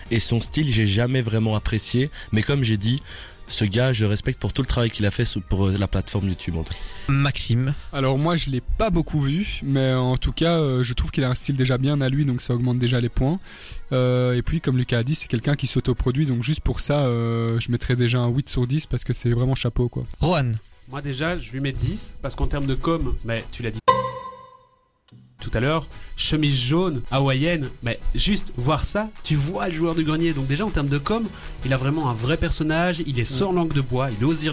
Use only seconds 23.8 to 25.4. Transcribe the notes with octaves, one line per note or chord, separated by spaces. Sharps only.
C5 B5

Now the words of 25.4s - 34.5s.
tout à l'heure, chemise jaune, hawaïenne, mais juste voir ça, tu vois le joueur du grenier. Donc déjà en termes de com, il a vraiment un vrai personnage, il est sans langue de bois, il ose dire